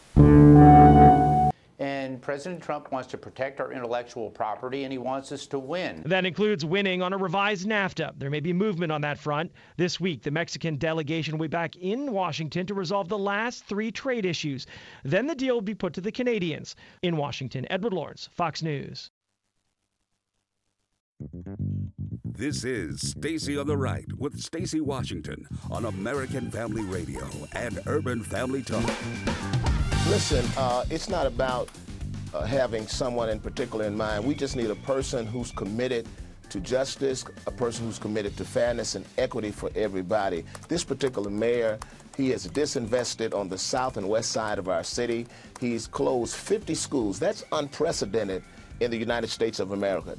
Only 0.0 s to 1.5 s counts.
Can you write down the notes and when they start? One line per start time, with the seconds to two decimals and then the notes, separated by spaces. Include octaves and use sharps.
0.17 D2 D3
0.54 A1 C#3 F#5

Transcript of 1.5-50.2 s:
And President Trump wants to protect our intellectual property and he wants us to win. That includes winning on a revised NAFTA. There may be movement on that front. This week, the Mexican delegation will be back in Washington to resolve the last three trade issues. Then the deal will be put to the Canadians. In Washington, Edward Lawrence, Fox News. This is Stacy on the Right with Stacy Washington on American Family Radio and Urban Family Talk. Listen, uh, it's not about uh, having someone in particular in mind. We just need a person who's committed to justice, a person who's committed to fairness and equity for everybody. This particular mayor, he has disinvested on the south and west side of our city. He's closed 50 schools. That's unprecedented in the United States of America.